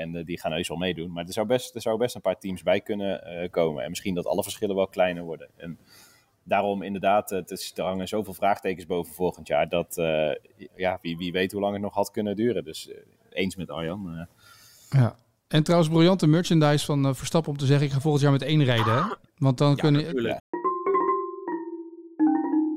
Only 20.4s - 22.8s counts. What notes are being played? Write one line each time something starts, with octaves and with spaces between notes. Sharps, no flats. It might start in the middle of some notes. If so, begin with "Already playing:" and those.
F4
F#4
G4
F#4
F4
F#4
F4
E4
D#4
C#4
E4
F4
D#4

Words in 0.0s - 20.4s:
En die gaan heus wel meedoen. Maar er zou best, er zou best een paar teams bij kunnen komen. En misschien dat alle verschillen wel kleiner worden. En daarom inderdaad, het is, er hangen zoveel vraagtekens boven volgend jaar. Dat eh, ja, wie, wie weet hoe lang het nog had kunnen duren. Dus eh, eens met Arjan. eh. Ja. En trouwens, briljante merchandise van eh, Verstappen om te zeggen: ik ga volgend jaar met één rijden. Hè? Want dan kunnen natuurlijk.